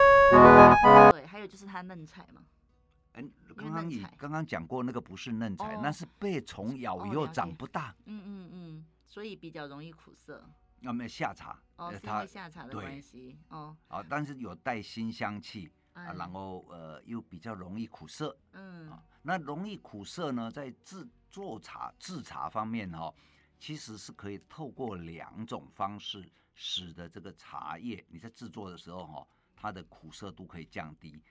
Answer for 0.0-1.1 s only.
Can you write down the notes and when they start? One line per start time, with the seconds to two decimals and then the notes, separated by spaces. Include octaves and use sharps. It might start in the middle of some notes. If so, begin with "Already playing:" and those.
Already playing: C#5
0.32 E2 B2 G#3 B3 F#4
0.44 B4
0.58 G#5
0.71 G#5
0.83 C#3 G#3 B3 B5
0.96 G#5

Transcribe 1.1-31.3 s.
对，还有就是它嫩采嘛。嗯，刚刚你刚刚讲过那个不是嫩采，那是被虫咬以后长不大。嗯嗯嗯，所以比较容易苦涩。那么夏茶，哦，是因为夏茶的关系，哦，啊，但是有带新香气啊，然后呃又比较容易苦涩。嗯，啊，那容易苦涩呢，在制做茶制茶方面哈。其实是可以透过两种方式，使得这个茶叶你在制作的时候哈，它的苦涩度可以降低。